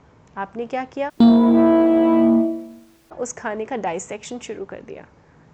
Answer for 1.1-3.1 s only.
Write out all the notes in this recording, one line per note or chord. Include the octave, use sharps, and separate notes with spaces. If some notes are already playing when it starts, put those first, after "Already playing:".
G#2 A#3 E4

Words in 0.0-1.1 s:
आपने क्या किया?